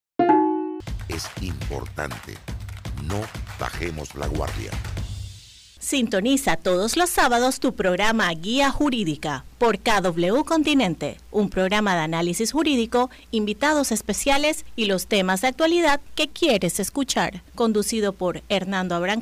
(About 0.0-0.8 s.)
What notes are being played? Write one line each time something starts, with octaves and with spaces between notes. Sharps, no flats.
F4
D#4 F#4